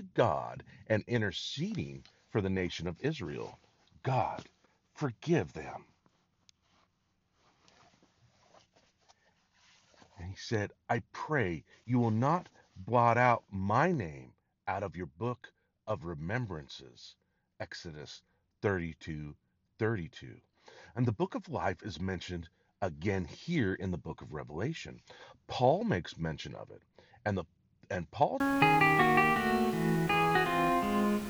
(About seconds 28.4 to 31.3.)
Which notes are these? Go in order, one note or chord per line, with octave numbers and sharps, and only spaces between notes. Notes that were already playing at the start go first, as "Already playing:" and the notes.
Already playing: C#4
D#3 G#4
G4
A#3 F#4
G4
A3 F#4
E3
E3 G#4
F#4
C4 F4
G#3